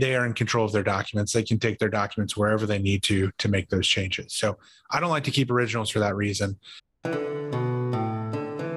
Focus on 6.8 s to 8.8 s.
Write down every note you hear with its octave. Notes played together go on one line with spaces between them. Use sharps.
E3
D3
B2
A2
D3
E3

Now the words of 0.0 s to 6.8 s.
they are in control of their documents. They can take their documents wherever they need to to make those changes. So I don't like to keep originals for that reason.